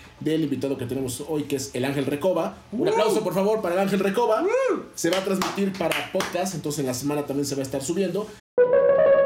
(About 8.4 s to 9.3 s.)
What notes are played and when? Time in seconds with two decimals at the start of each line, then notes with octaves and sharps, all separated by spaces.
8.58 B4
8.73 C#5
8.89 C#5
8.98 D#5
9.06 C#5